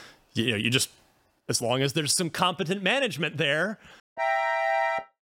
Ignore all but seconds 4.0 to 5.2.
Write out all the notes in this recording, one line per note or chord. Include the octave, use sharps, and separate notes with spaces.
E5 G5 A#5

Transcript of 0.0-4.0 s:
you know you just as long as there's some competent management there,